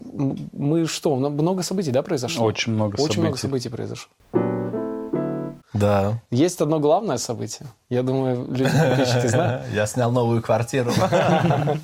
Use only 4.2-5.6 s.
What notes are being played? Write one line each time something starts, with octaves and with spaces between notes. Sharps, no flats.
A#2 F#3 B3 D4 G4
A3 C4 E4
D3 F#3 B3 E4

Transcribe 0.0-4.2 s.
Мы что, мно- много событий, да, произошло? Очень много Очень много событий. событий произошло.